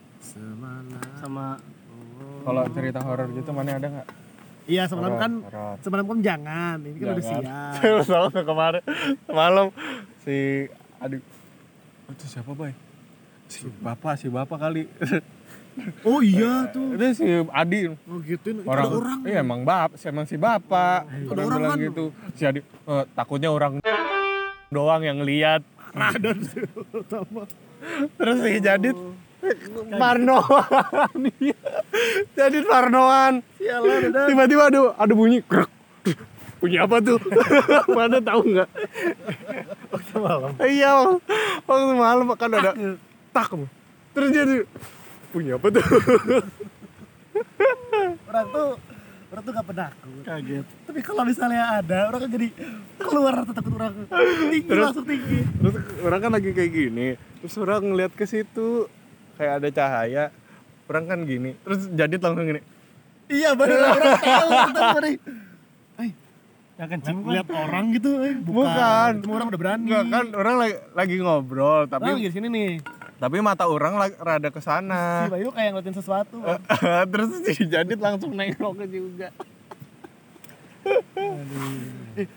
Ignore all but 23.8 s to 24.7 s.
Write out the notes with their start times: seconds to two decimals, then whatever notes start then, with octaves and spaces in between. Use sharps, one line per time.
23.85 A3
23.91 G#3
23.98 E4
24.04 D4
24.10 G4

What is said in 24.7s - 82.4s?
doang yang lihat. Radon sama terus si Jadit Parnoan iya. Jadit Parnoan sialan tiba-tiba ada ada bunyi krek bunyi apa tuh? Mana tahu nggak. Waktu malam. Iya waktu malam kan ada tak terus jadi punya apa tuh? Orang tuh orang tuh gak penakut. Kaget. Tapi kalau misalnya ada orang kan jadi keluar rasa takut orang tinggi Terus? langsung tinggi. terus orang kan lagi kayak gini terus orang ngeliat ke situ kayak ada cahaya orang kan gini terus jadi langsung gini. Iya bener orang tahu orang nih. Eh kencing kan? lihat orang gitu eh Bukan. semua orang udah berani. Enggak kan orang lagi, lagi ngobrol tapi tapi lagi di sini nih tapi mata orang la- rada ke si sana Bayu kayak ngeliatin sesuatu terus si Jadit langsung nengok juga. Eh,